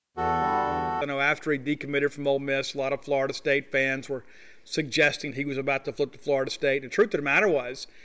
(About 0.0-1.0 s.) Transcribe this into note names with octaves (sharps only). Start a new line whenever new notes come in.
E2 F#4 A4
D3 G3
E2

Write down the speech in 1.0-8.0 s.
I know after he decommitted from Ole Miss, a lot of Florida State fans were suggesting he was about to flip to Florida State. The truth of the matter was,